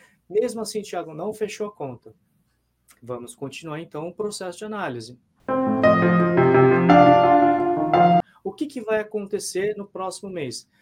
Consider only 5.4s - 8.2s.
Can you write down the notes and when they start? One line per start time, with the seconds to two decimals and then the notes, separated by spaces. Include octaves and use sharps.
5.48 C4
5.66 A2
5.83 F3 D#5
6.02 F3
6.20 F3
6.37 C3
6.54 C3
6.71 F3
6.89 D4 F5
7.06 D4
7.24 F4
7.42 F4
7.59 F4
7.77 D#3
7.93 F3 F5